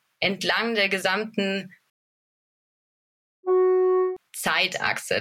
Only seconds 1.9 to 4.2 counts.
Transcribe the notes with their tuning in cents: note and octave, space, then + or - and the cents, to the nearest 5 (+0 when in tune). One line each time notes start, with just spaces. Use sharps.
F#4 +0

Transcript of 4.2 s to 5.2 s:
Zeitachse.